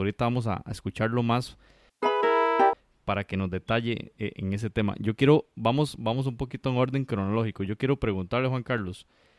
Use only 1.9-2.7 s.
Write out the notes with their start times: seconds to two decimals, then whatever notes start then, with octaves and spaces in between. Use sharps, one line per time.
2.03 G#4 B4 E5 B5
2.23 E4 A#4
2.59 G4 D5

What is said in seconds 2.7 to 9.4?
para que nos detalle eh, en ese tema. Yo quiero, vamos, vamos un poquito en orden cronológico. Yo quiero preguntarle a Juan Carlos,